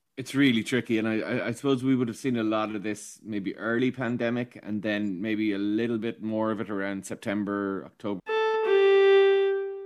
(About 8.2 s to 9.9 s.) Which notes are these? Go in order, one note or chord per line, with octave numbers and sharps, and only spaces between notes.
A4
G4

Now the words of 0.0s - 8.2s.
It's really tricky and I, I suppose we would have seen a lot of this maybe early pandemic and then maybe a little bit more of it around september october